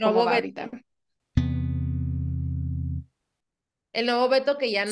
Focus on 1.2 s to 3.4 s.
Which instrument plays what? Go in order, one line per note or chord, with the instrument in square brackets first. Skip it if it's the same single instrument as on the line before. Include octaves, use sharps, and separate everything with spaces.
[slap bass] E2 C3 B3